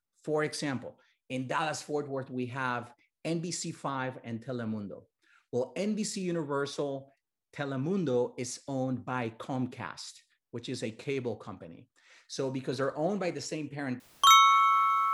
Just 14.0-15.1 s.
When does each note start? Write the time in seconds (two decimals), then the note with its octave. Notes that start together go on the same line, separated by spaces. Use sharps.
14.24 C#6
14.27 E6
14.31 C#7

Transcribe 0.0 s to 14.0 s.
For example, in Dallas Fort Worth, we have NBC5 and Telemundo. Well, NBC Universal Telemundo is owned by Comcast, which is a cable company. So, because they're owned by the same parent